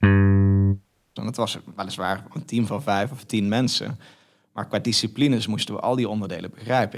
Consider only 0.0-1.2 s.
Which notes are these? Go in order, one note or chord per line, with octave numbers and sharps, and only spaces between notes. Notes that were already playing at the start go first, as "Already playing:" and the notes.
G2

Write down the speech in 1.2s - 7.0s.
En dat was weliswaar een team van vijf of tien mensen. Maar qua disciplines moesten we al die onderdelen begrijpen.